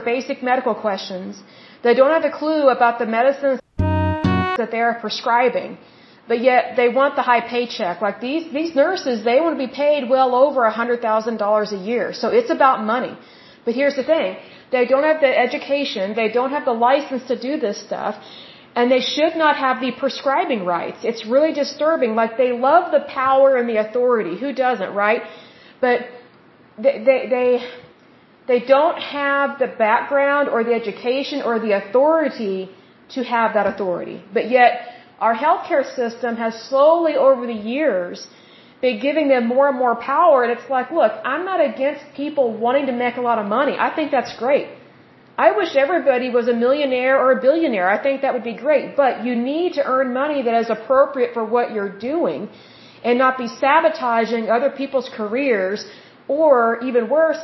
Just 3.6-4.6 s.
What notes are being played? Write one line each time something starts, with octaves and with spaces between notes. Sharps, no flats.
F#2 D#4
F#2 A#2 F#4